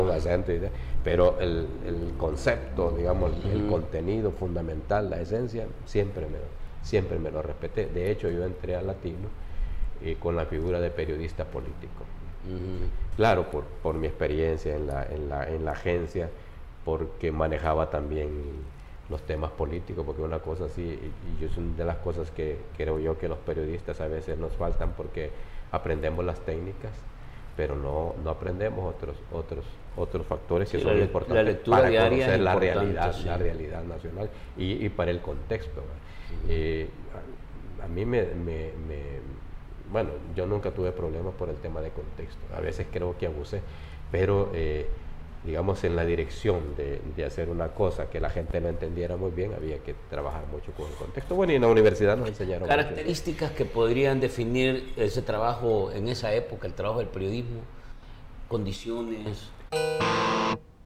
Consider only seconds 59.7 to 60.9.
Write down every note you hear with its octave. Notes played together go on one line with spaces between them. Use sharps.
D#3 B4
A2 F3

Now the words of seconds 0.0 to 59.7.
un acento, y pero el, el concepto, digamos, el contenido fundamental, la esencia, siempre me, siempre me lo respeté. De hecho, yo entré a Latino eh, con la figura de periodista político. Claro, por, por mi experiencia en la, en, la, en la agencia, porque manejaba también los temas políticos, porque una cosa así, y, y yo es una de las cosas que creo yo que los periodistas a veces nos faltan porque aprendemos las técnicas, pero no, no aprendemos otros, otros, otros factores que Sí, son la importantes la para conocer la realidad, sí. la realidad nacional y, y para el contexto. ¿verdad? Eh, a, mí me, me- me- bueno, yo nunca tuve problemas por el tema de contexto. A veces creo que abusé, pero eh, digamos en la dirección de, de hacer una cosa que la gente no entendiera muy bien, había que trabajar mucho con el contexto. Bueno, y en la universidad nos enseñaron mucho. Características que podrían definir ese trabajo en esa época, el trabajo del periodismo, condiciones,